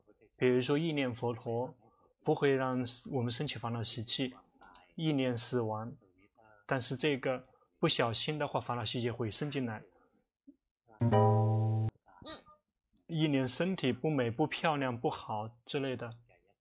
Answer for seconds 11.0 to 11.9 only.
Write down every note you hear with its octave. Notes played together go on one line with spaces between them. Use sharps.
A#2
A2 G#4 C5 D#5 G5 B5